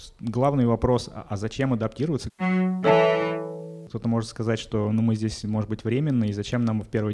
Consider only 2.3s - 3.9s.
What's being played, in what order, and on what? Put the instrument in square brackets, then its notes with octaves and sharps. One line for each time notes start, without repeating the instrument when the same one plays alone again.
[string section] F#3
[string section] E3 [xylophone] A4 C#5 E5 A5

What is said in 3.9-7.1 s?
Кто-то может сказать, что ну, мы здесь, может быть, временно, и зачем нам в первый